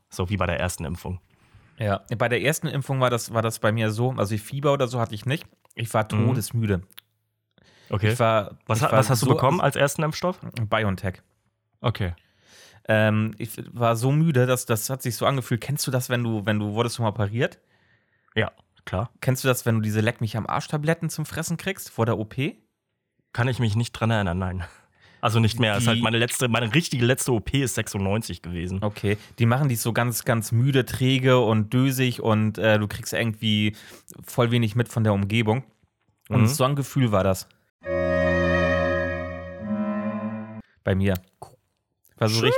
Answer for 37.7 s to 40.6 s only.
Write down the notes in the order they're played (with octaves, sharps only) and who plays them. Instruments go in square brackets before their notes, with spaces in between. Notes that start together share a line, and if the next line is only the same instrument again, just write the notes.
[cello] F2 D#5 [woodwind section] F4 C#5
[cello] A2 [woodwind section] G#3